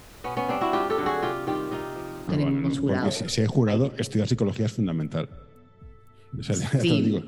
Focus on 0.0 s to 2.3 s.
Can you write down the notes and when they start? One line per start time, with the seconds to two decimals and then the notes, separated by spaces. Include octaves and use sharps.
0.24 B2 B3 C#4
0.37 B3 C#4
0.48 G3 C4 D4
0.61 E4 F#4
0.73 G2 F4 G4
0.90 G4 A4
0.98 D3 F#3
1.06 F#4 G#4
1.22 C3 F4 G4
1.47 D#3 G3 F4 G4
1.71 C3 D#4 F4
1.96 F3